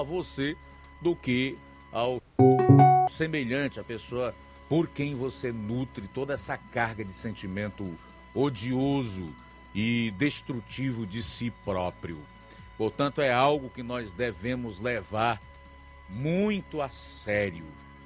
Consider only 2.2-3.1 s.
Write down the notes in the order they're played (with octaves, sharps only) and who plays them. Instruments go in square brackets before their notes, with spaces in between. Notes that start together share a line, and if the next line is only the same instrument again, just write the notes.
[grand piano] C3 [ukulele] F#5
[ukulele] F#4
[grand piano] C#3
[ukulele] F#5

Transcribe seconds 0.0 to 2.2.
a você do que ao